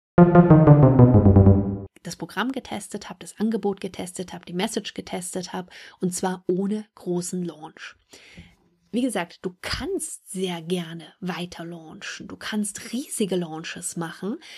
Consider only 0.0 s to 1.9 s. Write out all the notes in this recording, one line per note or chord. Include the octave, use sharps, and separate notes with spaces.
F3
F3
D#3
D3
C3
B2
G#2
G2
G2
G2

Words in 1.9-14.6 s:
das Programm getestet habe, das Angebot getestet habe, die Message getestet habe und zwar ohne großen Launch. Wie gesagt, du kannst sehr gerne weiter launchen. Du kannst riesige Launches machen.